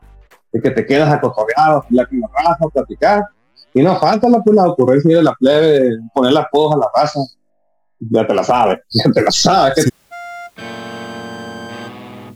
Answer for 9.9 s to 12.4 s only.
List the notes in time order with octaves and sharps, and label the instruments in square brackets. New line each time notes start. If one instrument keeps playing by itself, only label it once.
[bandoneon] F5
[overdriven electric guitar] F#2 A3 [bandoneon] A#2 G6
[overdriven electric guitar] G#2 B2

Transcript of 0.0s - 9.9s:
de que te quedas a cotorrear, a hablar con la raza, a platicar. Y no falta la, pues, la ocurrencia de la plebe, poner las apodos a la raza. Ya te la sabes, ya te la sabes, ¿qué Sí.